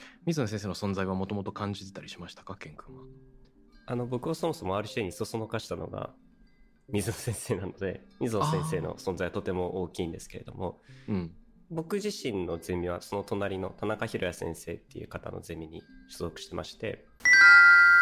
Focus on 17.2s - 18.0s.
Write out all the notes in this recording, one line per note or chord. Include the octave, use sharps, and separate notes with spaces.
B6
G6
F6